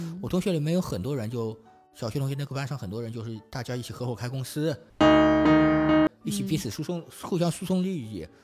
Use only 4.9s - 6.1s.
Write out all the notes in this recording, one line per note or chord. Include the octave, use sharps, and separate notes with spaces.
D2 D#4
D#3 D#4
D#4